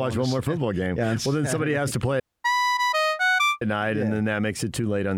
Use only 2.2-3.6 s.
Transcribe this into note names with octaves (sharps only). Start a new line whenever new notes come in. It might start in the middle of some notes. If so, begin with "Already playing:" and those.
B5
B5
D#5
F#5
D6